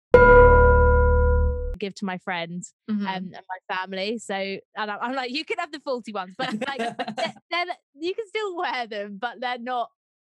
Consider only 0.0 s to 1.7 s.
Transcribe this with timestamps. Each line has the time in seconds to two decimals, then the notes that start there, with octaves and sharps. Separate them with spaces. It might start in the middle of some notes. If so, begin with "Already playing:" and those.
0.14 D1 B4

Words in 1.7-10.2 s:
give to my friends Mm-hmm. um, and my family. So and I'm, I'm like, you can have the faulty ones, but like they're, they're, you can still wear them, but they're not.